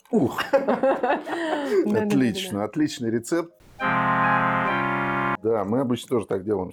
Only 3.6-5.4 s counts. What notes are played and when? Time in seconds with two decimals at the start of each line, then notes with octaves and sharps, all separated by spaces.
3.80 C3 F3 G#3 C4 G5
4.24 G#5
4.67 C3 G3 C#4 F4 G5